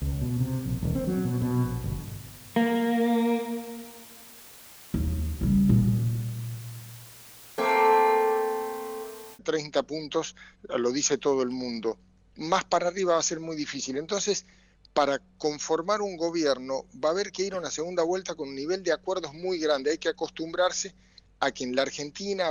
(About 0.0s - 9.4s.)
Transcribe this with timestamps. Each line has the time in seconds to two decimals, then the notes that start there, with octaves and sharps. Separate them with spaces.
0.02 C#2
0.22 B2
0.40 C3
0.66 A#1
0.82 D#1
0.95 C4
1.07 F#3
1.24 B2
1.42 B2
1.64 A#1
1.84 G1
2.56 A#3
4.94 D#2
5.41 C#3 G3
5.69 A#2
7.58 A3 A#3 C4